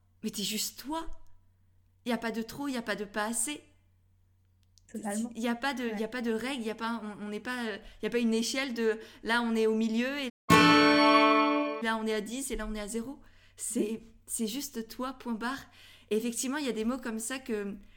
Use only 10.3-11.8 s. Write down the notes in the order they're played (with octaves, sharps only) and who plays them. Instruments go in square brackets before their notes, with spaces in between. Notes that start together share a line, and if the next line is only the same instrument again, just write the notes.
[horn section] A3 [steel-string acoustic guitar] D4 A4 D5 [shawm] C#6